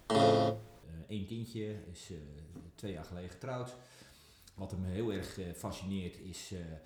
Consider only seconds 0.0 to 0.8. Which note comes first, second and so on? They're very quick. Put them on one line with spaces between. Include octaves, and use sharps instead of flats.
A2 C#3 F2